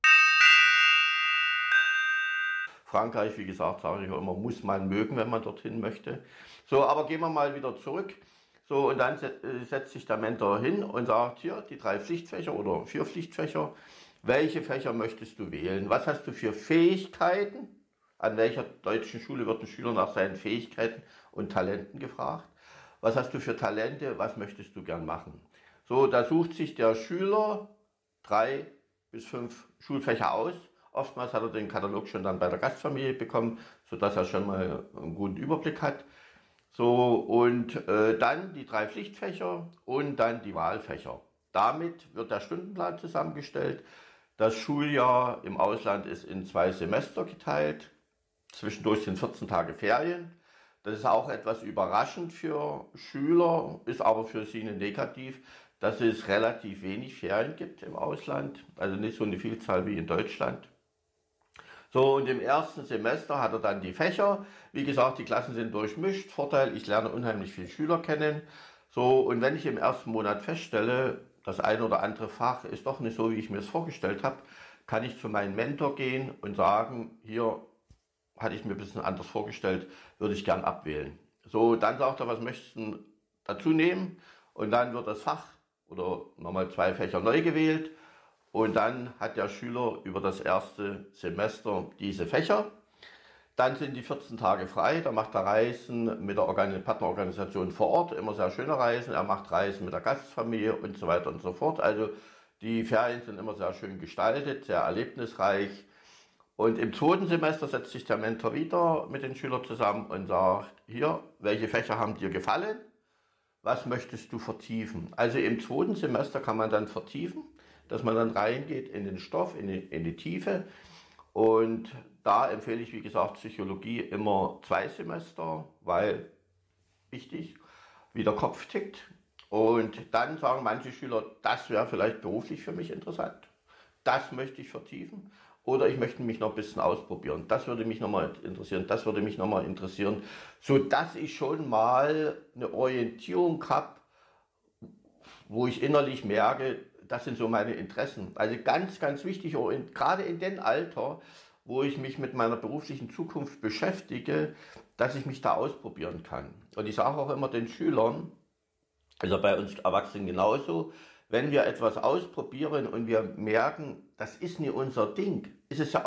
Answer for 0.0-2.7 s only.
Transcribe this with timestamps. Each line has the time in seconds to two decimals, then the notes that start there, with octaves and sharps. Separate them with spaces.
0.04 D#6 G6 A#6 C#7 E7 F7
0.41 F#6 G6 B6 C7 D7 F7
1.72 G6